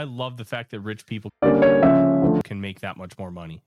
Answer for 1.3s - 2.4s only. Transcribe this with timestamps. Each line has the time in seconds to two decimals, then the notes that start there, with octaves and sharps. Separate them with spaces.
1.42 D3 G3 A#3 C#4 D5
1.62 C#5
1.82 C#3 F3 C#4 E5
2.22 D3 F3 A3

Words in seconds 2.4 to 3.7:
can make that much more money.